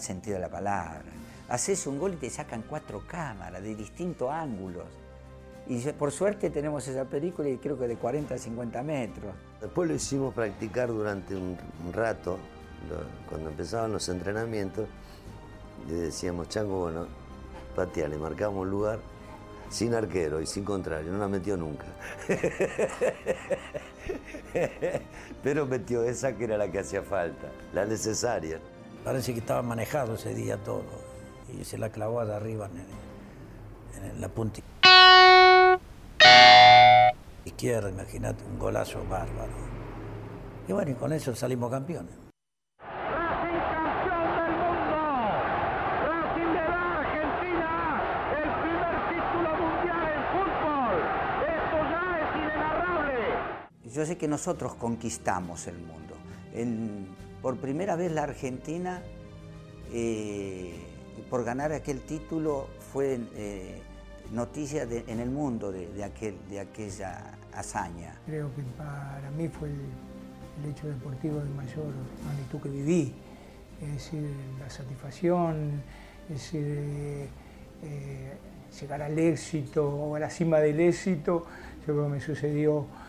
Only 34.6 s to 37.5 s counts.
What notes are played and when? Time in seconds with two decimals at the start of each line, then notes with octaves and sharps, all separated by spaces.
34.85 F#4
36.21 D#5 F#5